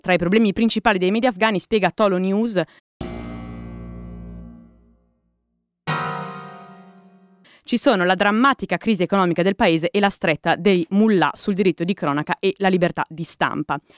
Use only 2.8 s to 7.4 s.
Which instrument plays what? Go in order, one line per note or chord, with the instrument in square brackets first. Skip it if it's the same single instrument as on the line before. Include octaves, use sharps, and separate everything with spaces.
[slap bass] A#1 G#2
[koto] F#3 G3 A#3 F4 C5 D#5